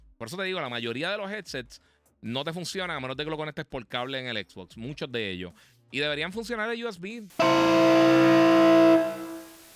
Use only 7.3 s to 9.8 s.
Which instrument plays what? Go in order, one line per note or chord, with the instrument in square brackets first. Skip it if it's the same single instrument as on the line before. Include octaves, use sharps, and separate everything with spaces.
[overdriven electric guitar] E4 C5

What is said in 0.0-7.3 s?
Por eso te digo, la mayoría de los headsets no te funcionan a menos de que lo conectes por cable en el Xbox. Muchos de ellos. Y deberían funcionar el USB.